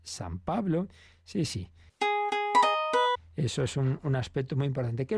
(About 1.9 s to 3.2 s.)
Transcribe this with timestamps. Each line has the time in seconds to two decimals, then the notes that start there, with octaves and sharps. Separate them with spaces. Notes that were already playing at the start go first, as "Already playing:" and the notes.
2.01 G#4
2.32 G#4
2.55 B5
2.62 D#5 A#5
2.93 B4